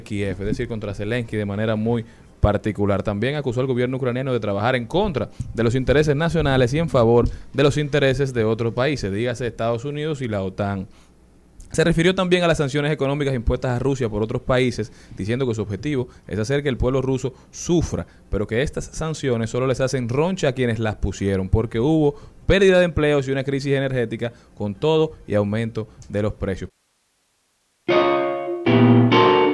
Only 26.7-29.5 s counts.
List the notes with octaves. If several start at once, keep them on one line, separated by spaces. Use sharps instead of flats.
F4 C#5 D#5
A#2 B3 E4 G4
D4 F#4 A4 A#4 C5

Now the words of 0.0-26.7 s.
Kiev, es decir, contra Zelensky de manera muy particular. También acusó al gobierno ucraniano de trabajar en contra de los intereses nacionales y en favor de los intereses de otros países, dígase Estados Unidos y la OTAN. Se refirió también a las sanciones económicas impuestas a Rusia por otros países, diciendo que su objetivo es hacer que el pueblo ruso sufra, pero que estas sanciones solo les hacen roncha a quienes las pusieron, porque hubo pérdida de empleos y una crisis energética con todo y aumento de los precios.